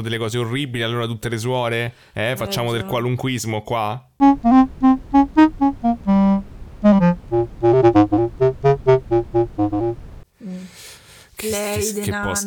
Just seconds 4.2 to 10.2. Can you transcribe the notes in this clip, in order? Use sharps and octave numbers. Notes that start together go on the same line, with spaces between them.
C#4
A#3
C4
C4
C#4
D#4
C#4
A#3
G3
G#3
G3
F3
A#2
A#2
C3
A#2
G#2
G#2
A#2
C3
C#3
C3
A#2
A#2
G#2
G#2
A#2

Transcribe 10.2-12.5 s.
Lei, che, The che post-